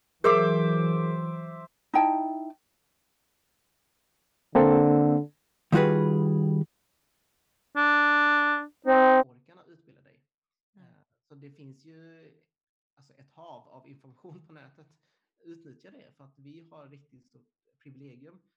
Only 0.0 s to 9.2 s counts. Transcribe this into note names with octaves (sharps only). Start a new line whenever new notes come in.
E3 F#3 G#4 A#4 C5 E5 D6
D#4 E4 G5 A5
D3 A#3 C4 A4
D#3 G3 F4 F#4 G#4 B4
D4
C4 D#4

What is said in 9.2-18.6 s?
orken att utbilda dig. Mm. Så det finns ju alltså ett hav av information på nätet. Utnyttja det för att vi har riktigt stort privilegium.